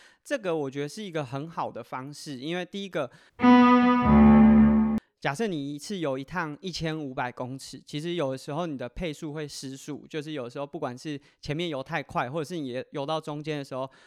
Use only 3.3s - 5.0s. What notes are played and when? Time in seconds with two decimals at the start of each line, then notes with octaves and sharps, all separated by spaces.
3.41 B3
4.03 D2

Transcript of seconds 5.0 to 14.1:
假设你一次游一趟一千五百公尺，其实有的时候你的配速会失速，就是有时候不管是前面游太快，或者是你游到中间的时候，